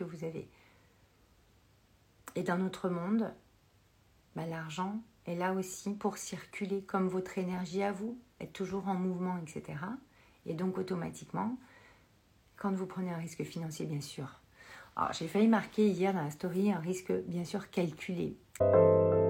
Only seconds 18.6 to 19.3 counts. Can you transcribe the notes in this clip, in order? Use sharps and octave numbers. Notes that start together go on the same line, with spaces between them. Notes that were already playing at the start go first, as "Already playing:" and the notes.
Already playing: G2 B4 C5 D#5 E5
E3 A4 C5
A4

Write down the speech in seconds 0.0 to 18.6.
vous avez. Et dans notre monde, bah, l'argent est là aussi pour circuler comme votre énergie à vous, être toujours en mouvement, etc. Et donc automatiquement, quand vous prenez un risque financier, bien sûr. Alors, j'ai failli marquer hier dans la story un risque, bien sûr, calculé.